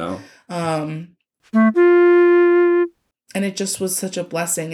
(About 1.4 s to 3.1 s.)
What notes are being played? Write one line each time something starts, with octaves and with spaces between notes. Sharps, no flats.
A3
F4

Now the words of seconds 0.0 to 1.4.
no Um,